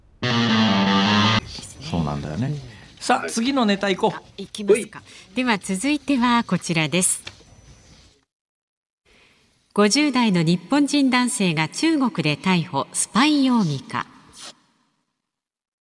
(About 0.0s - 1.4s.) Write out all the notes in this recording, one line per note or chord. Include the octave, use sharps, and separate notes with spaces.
B2
A#2
A2
G2
G2
G#2
A2